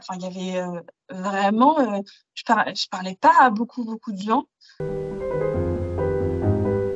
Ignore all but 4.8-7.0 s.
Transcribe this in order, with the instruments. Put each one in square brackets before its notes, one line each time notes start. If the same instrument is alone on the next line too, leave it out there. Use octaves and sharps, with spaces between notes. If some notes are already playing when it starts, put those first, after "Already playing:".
Already playing: [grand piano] D#3 G4 B4
G3
G3
C5
D#3 B4
G#4 C5
F2
F2
D#3 G4 B4
F2
G#2 D#4 G4
G3 G4 B4